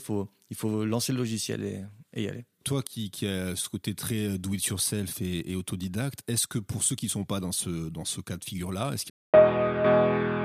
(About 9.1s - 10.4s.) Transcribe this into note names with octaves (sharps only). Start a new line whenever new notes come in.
E2 B2 G#3 D#5
E2 B2 G#3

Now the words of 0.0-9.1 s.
Faut il faut lancer le logiciel et, et y aller. Toi qui qui a ce côté très do it yourself et, et autodidacte, est-ce que pour ceux qui sont pas dans ce dans ce cas de figure là, est-ce qu'il